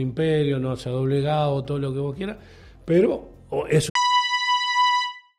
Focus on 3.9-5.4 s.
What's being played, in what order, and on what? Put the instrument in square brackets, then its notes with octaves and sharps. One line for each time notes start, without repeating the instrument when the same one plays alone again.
[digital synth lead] B5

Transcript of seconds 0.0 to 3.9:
imperio, no se ha doblegado, todo lo que vos quieras, pero es